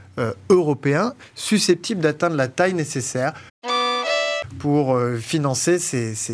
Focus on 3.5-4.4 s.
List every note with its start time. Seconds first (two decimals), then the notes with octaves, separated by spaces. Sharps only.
3.64 B3 D6
4.06 D5 E5